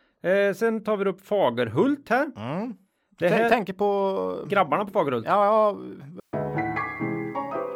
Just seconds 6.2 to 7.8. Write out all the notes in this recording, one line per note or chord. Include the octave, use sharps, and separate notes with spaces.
D2 G#3 B4 D#5 E5
D#2 A2 F#5 B6
C#6 D6 G#6 B6 C7
C3 E3 G#3 C4
C#5 G#5 A#5 C#6
G4 B4 C5 E5 D#6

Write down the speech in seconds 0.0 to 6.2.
Eh, sen tar vi upp Fagerhult här. Det Tänk- här tänker på grabbarna på Fagerhult. ja, ja,